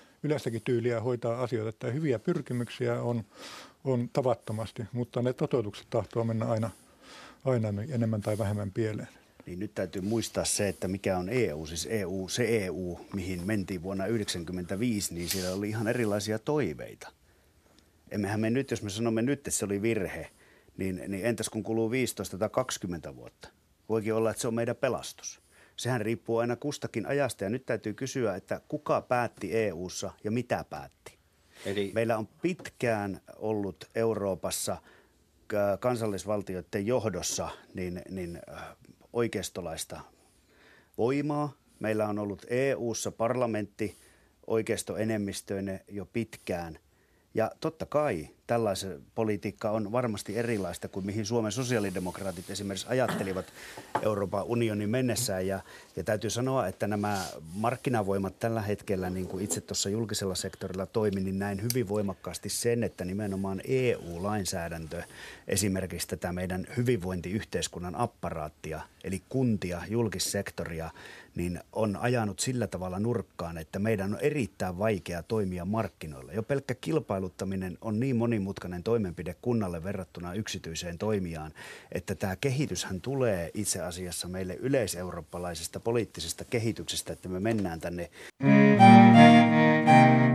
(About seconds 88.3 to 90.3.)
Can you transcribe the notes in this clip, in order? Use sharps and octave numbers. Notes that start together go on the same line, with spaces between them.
C#3 G#3
A#2 G3 A#3 G5
D#3 A#3 F5
D#3 A#3
C3 D#3 A#3 G5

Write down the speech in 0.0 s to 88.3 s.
yleistäkin tyyliä hoitaa asioita, että hyviä pyrkimyksiä on, on tavattomasti, mutta ne toteutukset tahtoo mennä aina, aina enemmän tai vähemmän pieleen. Niin nyt täytyy muistaa se, että mikä on EU, siis EU, se EU, mihin mentiin vuonna 1995, niin siellä oli ihan erilaisia toiveita. Emmehän me nyt, jos me sanomme nyt, että se oli virhe, niin, niin entäs kun kuluu 15 tai 20 vuotta? Voikin olla, että se on meidän pelastus. Sehän riippuu aina kustakin ajasta ja nyt täytyy kysyä, että kuka päätti EU:ssa ja mitä päätti. Eli... Meillä on pitkään ollut Euroopassa kansallisvaltioiden johdossa niin, niin oikeistolaista voimaa. Meillä on ollut EU-ssa parlamentti oikeistoenemmistöinen jo pitkään. や、取ったかい。Tällaisen politiikka on varmasti erilaista kuin mihin Suomen sosiaalidemokraatit esimerkiksi ajattelivat Euroopan unionin mennessään. Ja, ja täytyy sanoa, että nämä markkinavoimat tällä hetkellä, niin kuin itse tuossa julkisella sektorilla toimi, niin näin hyvin voimakkaasti sen, että nimenomaan EU-lainsäädäntö esimerkiksi tätä meidän hyvinvointiyhteiskunnan apparaattia, eli kuntia, julkissektoria, niin on ajanut sillä tavalla nurkkaan, että meidän on erittäin vaikea toimia markkinoilla. Jo pelkkä kilpailuttaminen on niin moni monimutkainen toimenpide kunnalle verrattuna yksityiseen toimijaan, että tämä kehityshän tulee itse asiassa meille yleiseurooppalaisesta poliittisesta kehityksestä, että me mennään tänne